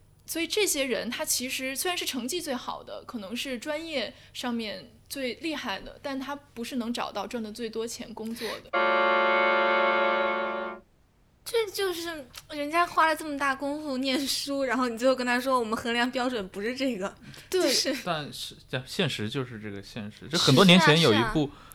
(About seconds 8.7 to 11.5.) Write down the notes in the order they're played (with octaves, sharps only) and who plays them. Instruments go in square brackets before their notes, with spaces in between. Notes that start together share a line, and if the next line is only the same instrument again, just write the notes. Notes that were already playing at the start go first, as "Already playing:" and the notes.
[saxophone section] G3 A3 F4 F#4 C#5 D5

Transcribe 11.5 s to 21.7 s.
这就是人家花了这么大功夫念书，然后你最后跟他说，我们衡量标准不是这个，对就是但是这现实就是这个现实。这很多年前有一部